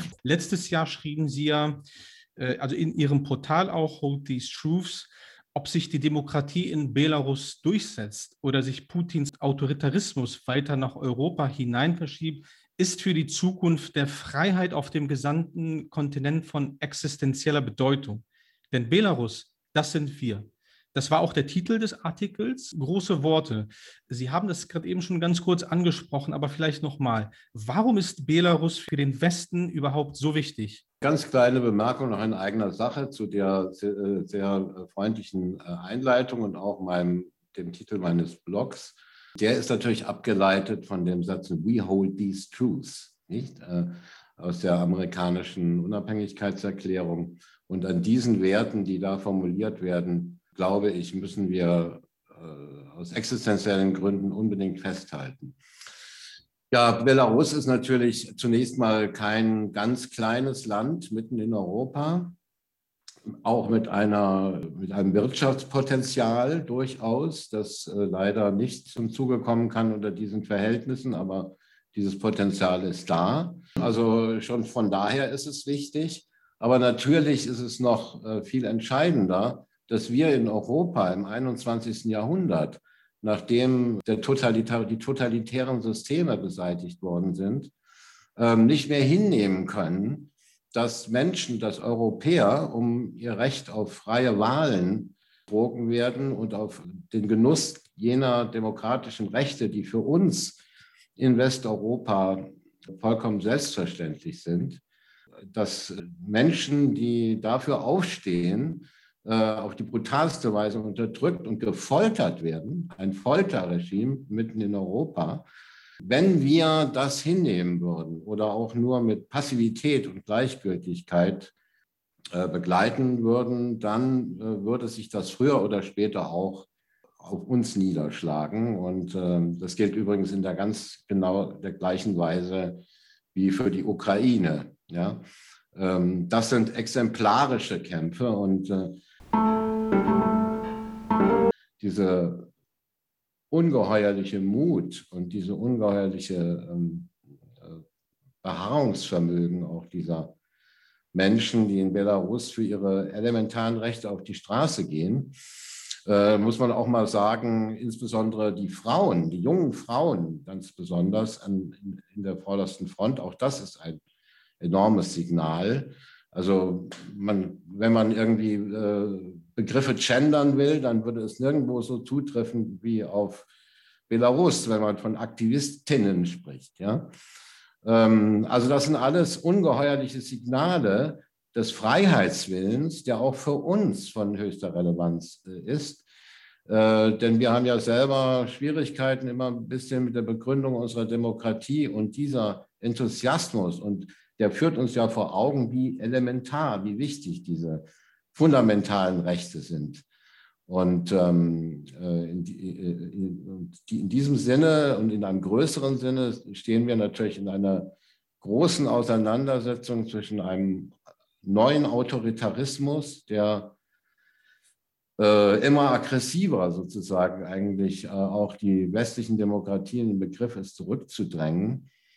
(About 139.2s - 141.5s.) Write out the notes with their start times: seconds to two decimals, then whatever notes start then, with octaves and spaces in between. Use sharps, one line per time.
139.33 A3
139.92 G3
140.07 A3
140.21 A3
141.10 A3
141.20 G3
141.29 A#3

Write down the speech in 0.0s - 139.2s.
Letztes Jahr schrieben Sie ja, äh, also in Ihrem Portal auch, Hold These Truths, ob sich die Demokratie in Belarus durchsetzt oder sich Putins Autoritarismus weiter nach Europa hinein verschiebt, ist für die Zukunft der Freiheit auf dem gesamten Kontinent von existenzieller Bedeutung. Denn Belarus, das sind wir. Das war auch der Titel des Artikels. Große Worte. Sie haben das gerade eben schon ganz kurz angesprochen, aber vielleicht nochmal. Warum ist Belarus für den Westen überhaupt so wichtig? Ganz kleine Bemerkung noch in eigener Sache zu der sehr, sehr freundlichen äh, Einleitung und auch meinem, dem Titel meines Blogs. Der ist natürlich abgeleitet von dem Satz We hold these truths, nicht? Äh, aus der amerikanischen Unabhängigkeitserklärung. Und an diesen Werten, die da formuliert werden, glaube ich, müssen wir äh, aus existenziellen Gründen unbedingt festhalten. Ja, Belarus ist natürlich zunächst mal kein ganz kleines Land mitten in Europa auch mit, einer, mit einem Wirtschaftspotenzial durchaus, das äh, leider nicht zum Zuge kommen kann unter diesen Verhältnissen, aber dieses Potenzial ist da. Also schon von daher ist es wichtig. Aber natürlich ist es noch äh, viel entscheidender, dass wir in Europa im 21. Jahrhundert, nachdem der Totalitar die totalitären Systeme beseitigt worden sind, ähm, nicht mehr hinnehmen können, dass Menschen, dass Europäer um ihr Recht auf freie Wahlen betrogen werden und auf den Genuss jener demokratischen Rechte, die für uns in Westeuropa vollkommen selbstverständlich sind, dass Menschen, die dafür aufstehen, äh, auf die brutalste Weise unterdrückt und gefoltert werden, ein Folterregime mitten in Europa, wenn wir das hinnehmen würden oder auch nur mit Passivität und Gleichgültigkeit äh, begleiten würden, dann äh, würde sich das früher oder später auch auf uns niederschlagen. Und äh, das gilt übrigens in der ganz genau der gleichen Weise wie für die Ukraine. Ja? Ähm, das sind exemplarische Kämpfe und äh,